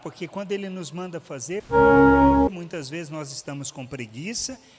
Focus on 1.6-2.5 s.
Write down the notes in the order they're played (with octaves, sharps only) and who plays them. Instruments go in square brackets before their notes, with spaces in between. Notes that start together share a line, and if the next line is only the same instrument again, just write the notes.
[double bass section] C#2 C#4 [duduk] A#4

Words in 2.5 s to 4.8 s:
muitas vezes nós estamos com preguiça,